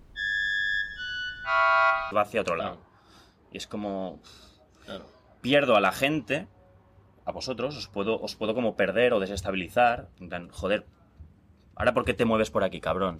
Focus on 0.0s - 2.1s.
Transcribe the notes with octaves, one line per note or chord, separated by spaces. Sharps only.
G#6 A6
F#6
E5 G5 B5 C#6 D#6 F6